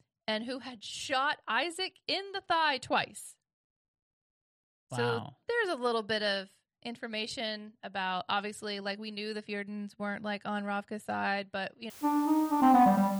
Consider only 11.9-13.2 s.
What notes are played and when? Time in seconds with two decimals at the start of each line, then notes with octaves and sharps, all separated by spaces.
12.03 D4
12.27 D#4
12.51 D4
12.62 C4
12.74 B3
12.86 G3
12.97 G3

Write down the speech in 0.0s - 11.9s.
and who had shot Isaac in the thigh twice. Wow. So there's a little bit of information about obviously like we knew the Fjerdans weren't like on Ravka's side, but you